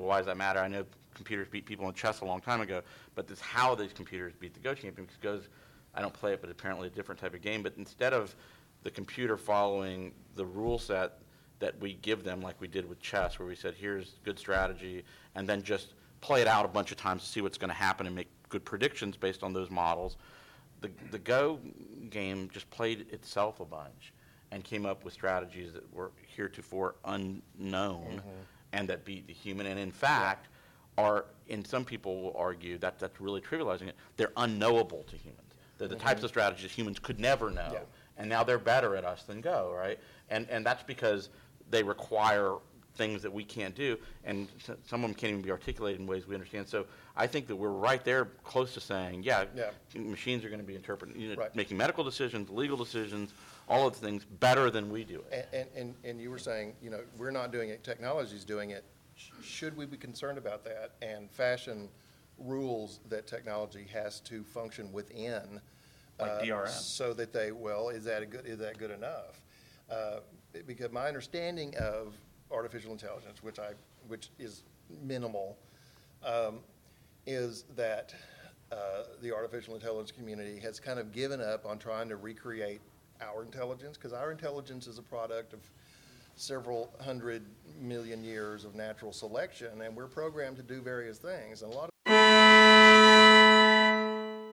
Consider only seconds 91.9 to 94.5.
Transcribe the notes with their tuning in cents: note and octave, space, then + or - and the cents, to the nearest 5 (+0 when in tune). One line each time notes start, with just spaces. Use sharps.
A3 -25 B5 +0